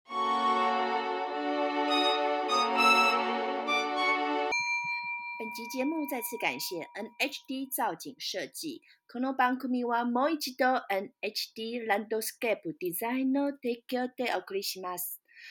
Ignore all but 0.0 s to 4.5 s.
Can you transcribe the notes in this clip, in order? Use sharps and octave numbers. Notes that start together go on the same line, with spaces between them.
A#3 C#4 F#4 A4 C#6
D4 F#4 A4
D#6
A#3 C#4 F#4 A4 D#6
E6
D4 F#4 A4 D6
C#6